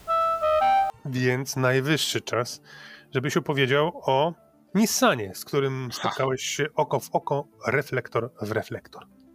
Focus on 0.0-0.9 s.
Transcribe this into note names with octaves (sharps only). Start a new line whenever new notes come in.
E5
D#5
G5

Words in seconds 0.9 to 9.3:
więc najwyższy czas, żebyś opowiedział o Nissanie, z którym spotkałeś się oko w oko, reflektor w reflektor.